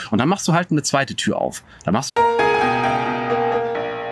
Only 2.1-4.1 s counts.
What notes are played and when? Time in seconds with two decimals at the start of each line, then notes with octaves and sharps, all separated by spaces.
2.16 A#3 A#4 A#5
2.39 C#2 G#4 G#5
2.54 G#5
2.61 B2 G5
2.83 C#2 G5
3.06 B2
3.30 A#3
3.52 A#3
3.75 A#1